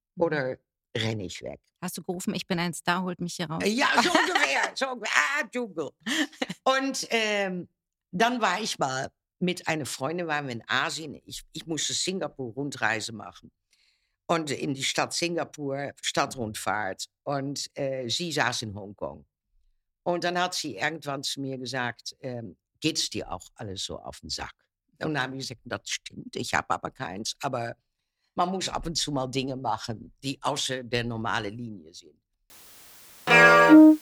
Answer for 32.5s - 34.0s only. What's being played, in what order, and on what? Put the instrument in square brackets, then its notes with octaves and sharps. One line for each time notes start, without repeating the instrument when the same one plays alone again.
[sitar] E2 A#3
[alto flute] D#4